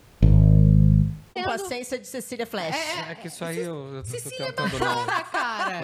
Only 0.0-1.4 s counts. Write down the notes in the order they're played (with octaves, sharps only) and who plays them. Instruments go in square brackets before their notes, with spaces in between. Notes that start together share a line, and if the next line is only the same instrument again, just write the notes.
[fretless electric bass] G#1